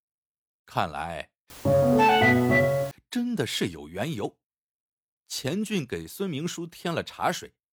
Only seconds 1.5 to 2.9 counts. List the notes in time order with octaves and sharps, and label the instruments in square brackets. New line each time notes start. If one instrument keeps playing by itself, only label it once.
[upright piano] C#3 C#4
B3
A3
[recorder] A5
F#5
[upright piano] B2 B3 [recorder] E5
[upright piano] C#3 C#4 [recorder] E5